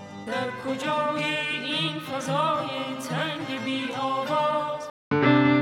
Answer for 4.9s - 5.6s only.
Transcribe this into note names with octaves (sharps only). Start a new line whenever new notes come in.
D3
C3 D4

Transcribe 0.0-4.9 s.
در کجای این فضای تنگ بی آواز